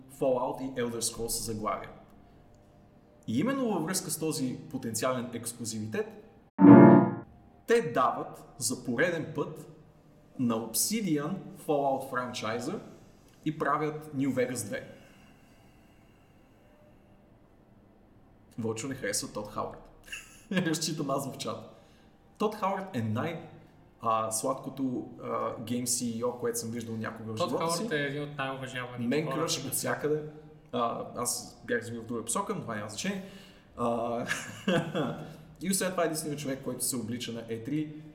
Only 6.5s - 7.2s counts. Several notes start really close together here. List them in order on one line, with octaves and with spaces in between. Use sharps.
G2 F3 E3 A#2 C#3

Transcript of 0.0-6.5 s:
Fallout и Elder Scrolls заглавия. И именно във връзка с този потенциален ексклюзивитет,